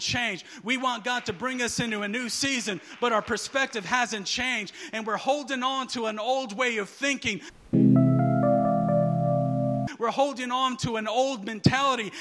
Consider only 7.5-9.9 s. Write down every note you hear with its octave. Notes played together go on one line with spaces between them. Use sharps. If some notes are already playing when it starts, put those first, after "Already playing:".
C3 E3 G#3 C4
E5
F5
D5
D5
D5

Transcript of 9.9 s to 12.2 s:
We're holding on to an old mentality.